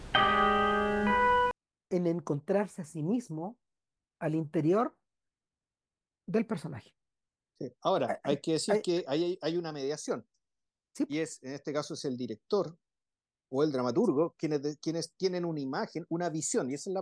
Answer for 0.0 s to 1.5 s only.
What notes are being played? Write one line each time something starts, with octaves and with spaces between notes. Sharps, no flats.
G#3 G4 D5 D#5 G5
B4